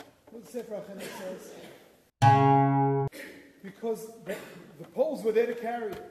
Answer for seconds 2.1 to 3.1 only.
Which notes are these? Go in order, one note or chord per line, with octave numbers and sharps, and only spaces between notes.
C#3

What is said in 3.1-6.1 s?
Because the, the, poles were there to carry.